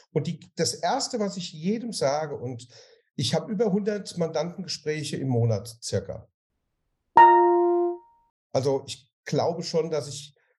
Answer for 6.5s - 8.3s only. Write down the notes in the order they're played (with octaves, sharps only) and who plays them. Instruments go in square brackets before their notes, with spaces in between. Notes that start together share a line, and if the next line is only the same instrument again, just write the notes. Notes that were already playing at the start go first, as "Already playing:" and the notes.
[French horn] F4 [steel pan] A#5